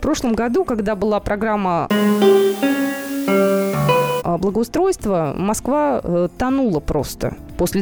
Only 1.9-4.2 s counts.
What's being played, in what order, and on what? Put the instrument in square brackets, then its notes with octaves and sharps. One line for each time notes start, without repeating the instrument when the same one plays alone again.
[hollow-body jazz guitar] G#3
G4
C#4
G3
D2
B4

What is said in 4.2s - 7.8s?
э, благоустройства, Москва э, тонула просто после